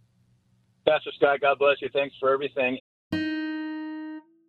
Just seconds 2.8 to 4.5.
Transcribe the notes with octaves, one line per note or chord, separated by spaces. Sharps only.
D#4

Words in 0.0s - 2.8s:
Pastor Scott, God bless you. Thanks for everything.